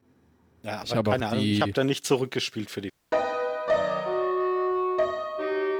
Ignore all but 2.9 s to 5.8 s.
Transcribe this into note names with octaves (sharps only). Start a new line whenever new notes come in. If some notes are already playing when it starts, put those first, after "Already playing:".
B4 D#5 G5
D#3 F#3 D5 D#5
F#4
D#5
F#3 D#4 G4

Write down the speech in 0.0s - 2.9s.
Ja, Ich aber hab auch keine Ahnung, die- ich habe da nicht zurückgespielt für die